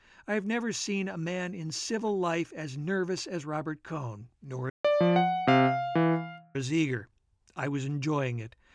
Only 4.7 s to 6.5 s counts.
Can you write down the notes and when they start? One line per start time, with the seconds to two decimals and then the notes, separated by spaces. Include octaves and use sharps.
4.85 D5
5.00 F3
5.16 F#5
5.47 C3 F5
5.95 E3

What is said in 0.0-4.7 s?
I have never seen a man in civil life as nervous as Robert Cohn, nor